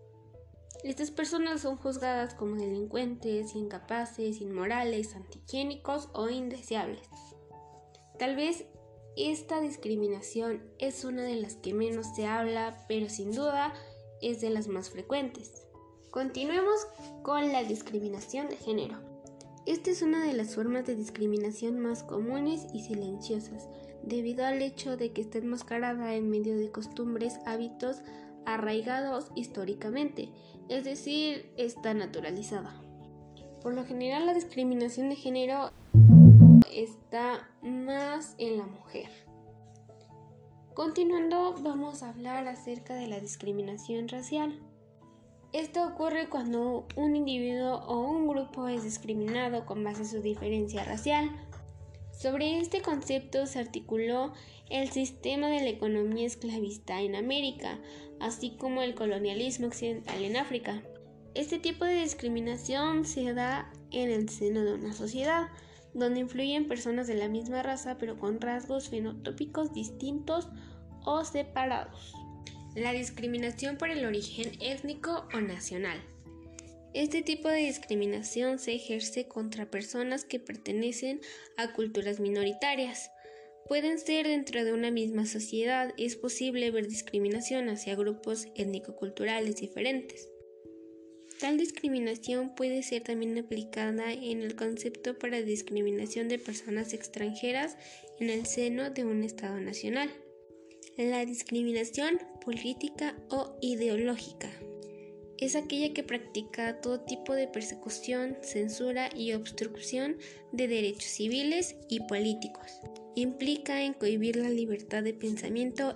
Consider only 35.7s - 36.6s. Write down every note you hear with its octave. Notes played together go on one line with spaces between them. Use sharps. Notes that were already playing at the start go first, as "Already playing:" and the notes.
A2
E3 A#3
A2
E3 A#3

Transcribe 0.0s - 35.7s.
Estas personas son juzgadas como delincuentes, incapaces, inmorales, antihigiénicos o indeseables. Tal vez esta discriminación es una de las que menos se habla, pero sin duda es de las más frecuentes. Continuemos con la discriminación de género. Esta es una de las formas de discriminación más comunes y silenciosas, debido al hecho de que está enmascarada en medio de costumbres, hábitos arraigados históricamente, es decir, está naturalizada. Por lo general la discriminación de género